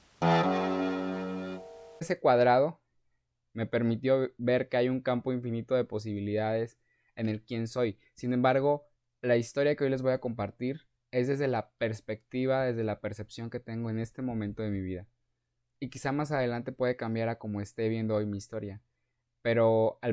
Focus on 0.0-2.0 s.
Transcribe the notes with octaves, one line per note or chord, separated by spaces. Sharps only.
E2
F#2